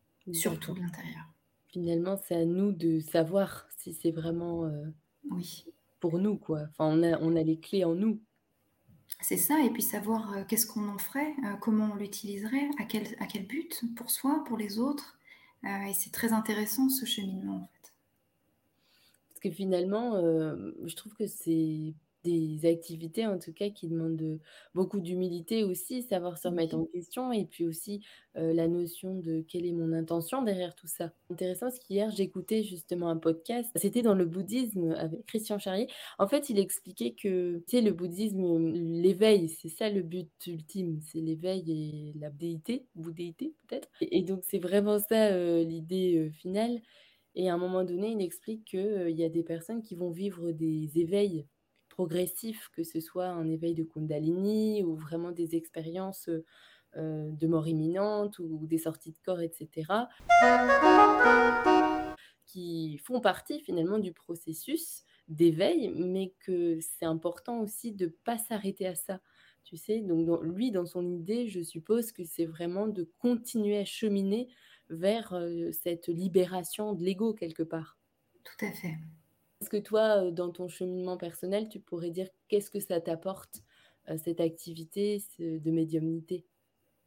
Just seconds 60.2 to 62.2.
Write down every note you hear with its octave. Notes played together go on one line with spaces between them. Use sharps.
F5
B3 D#5
C#5
D#4 F#4
G#4
B4
B3 A#4
D#4 F#4